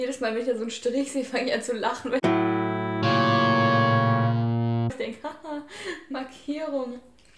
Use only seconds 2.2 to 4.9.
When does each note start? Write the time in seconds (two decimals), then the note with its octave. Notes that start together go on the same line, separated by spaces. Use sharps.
2.24 A2 F#3 E4
3.03 A#2 C#3 C#5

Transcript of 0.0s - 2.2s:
Jedes Mal, wenn ich da so einen Strich sehe, fange ich an zu lachen, weil